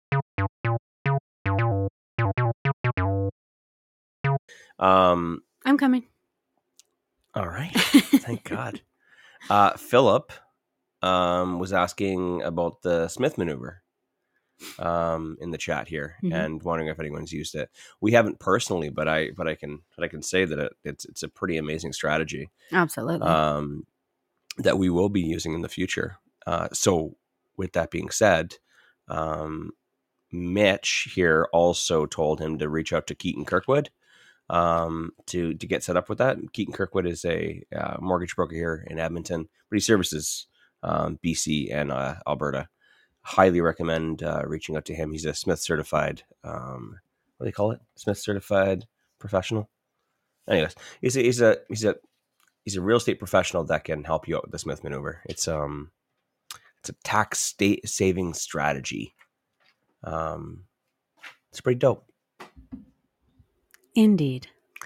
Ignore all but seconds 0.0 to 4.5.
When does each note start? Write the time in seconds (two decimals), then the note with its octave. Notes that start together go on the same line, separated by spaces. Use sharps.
0.12 C#3
0.38 G2
0.65 A#2
1.06 C#3
1.46 G2
1.59 A#2
1.71 G2
2.19 A#2
2.25 G2
2.38 B2
2.45 A#2
2.65 C#3
2.84 B2
2.97 F#2
3.05 G2
4.24 C#3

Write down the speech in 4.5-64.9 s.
Um, I'm coming. all right, thank God. Uh, Philip um, was asking about the Smith maneuver um, in the chat here Mhm. and wondering if anyone's used it. We haven't personally, but I but I can but I can say that it, it's it's a pretty amazing strategy Absolutely. um, that we will be using in the future. Uh, so, with that being said, um, Mitch here also told him to reach out to Keaton Kirkwood um, to to get set up with that. Keaton Kirkwood is a uh, mortgage broker here in Edmonton, but he services um, BC and uh, Alberta. Highly recommend uh, reaching out to him. He's a Smith certified. Um, what do they call it? Smith certified professional. Anyways, he's a, he's a he's a he's a real estate professional that can help you out with the Smith maneuver. It's um it's a tax state saving strategy. Um, it's pretty dope. Indeed.